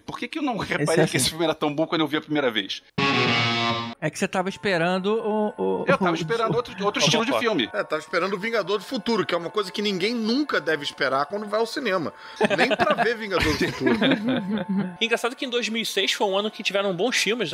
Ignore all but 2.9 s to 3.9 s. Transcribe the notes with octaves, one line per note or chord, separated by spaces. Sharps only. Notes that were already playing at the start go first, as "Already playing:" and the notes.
C#3
B2
A#2